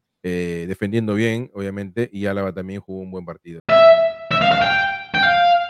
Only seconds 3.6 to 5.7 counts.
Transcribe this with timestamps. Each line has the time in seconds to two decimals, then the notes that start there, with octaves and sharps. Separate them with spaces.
3.70 E5
4.31 E5
4.41 F5
4.51 F5
4.62 G5
5.15 G5
5.23 F5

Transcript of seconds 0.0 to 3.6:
eh, defendiendo bien, obviamente, y Álava también jugó un buen partido.